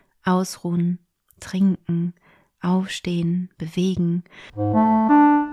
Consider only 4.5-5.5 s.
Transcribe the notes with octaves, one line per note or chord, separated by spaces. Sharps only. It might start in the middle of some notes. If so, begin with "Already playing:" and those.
G#2
A3
D4